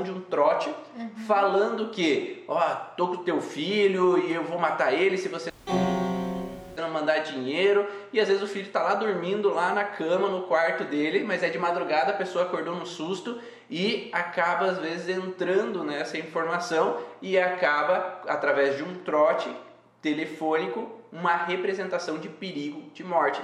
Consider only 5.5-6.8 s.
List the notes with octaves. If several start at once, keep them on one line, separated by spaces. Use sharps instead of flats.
C3 F3 F#3 G4